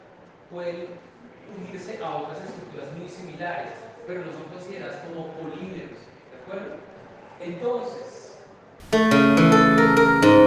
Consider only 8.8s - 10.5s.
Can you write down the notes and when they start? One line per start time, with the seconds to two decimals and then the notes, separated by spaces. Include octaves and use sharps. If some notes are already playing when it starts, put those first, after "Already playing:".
8.93 A3
9.11 C#3
9.37 E3
9.52 A4
9.78 A#4
9.97 A#4
10.22 G#2